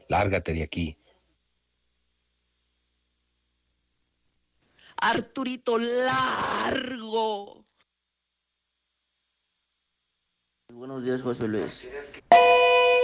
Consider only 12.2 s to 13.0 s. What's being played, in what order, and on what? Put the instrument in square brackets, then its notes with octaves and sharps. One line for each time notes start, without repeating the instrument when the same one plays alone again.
[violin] B4 [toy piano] F5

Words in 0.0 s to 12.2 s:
Lárgate de aquí. Arturito largo. Buenos días, José Luis.